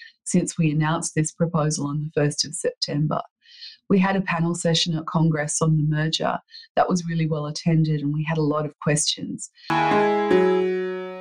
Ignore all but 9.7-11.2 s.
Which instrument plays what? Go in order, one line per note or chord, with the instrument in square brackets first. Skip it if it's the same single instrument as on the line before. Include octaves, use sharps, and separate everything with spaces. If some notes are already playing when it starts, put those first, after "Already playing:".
Already playing: [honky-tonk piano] D#2 E4 G#4
G#3
F#3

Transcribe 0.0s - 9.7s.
since we announced this proposal on the 1st of September. We had a panel session at Congress on the merger that was really well attended, and we had a lot of questions.